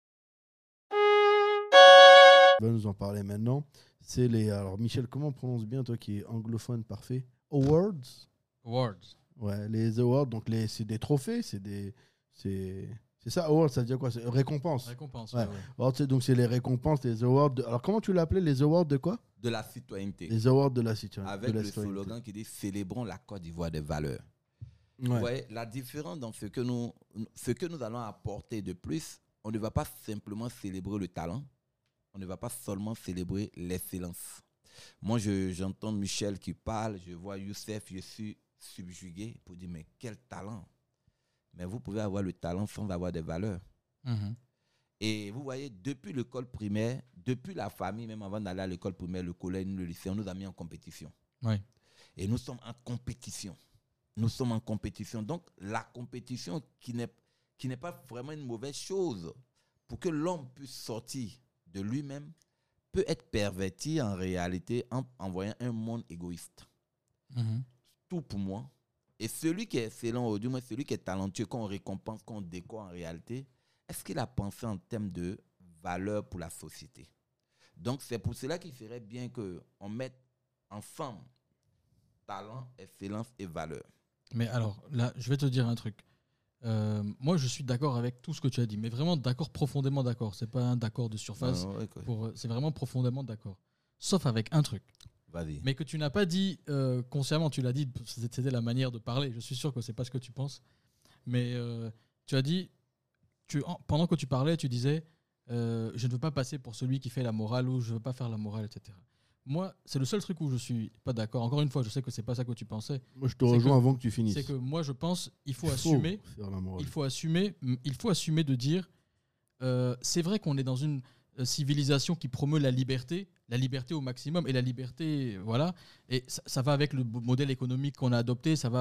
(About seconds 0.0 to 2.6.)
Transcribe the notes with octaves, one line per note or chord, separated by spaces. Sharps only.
G#4
C#5 F#5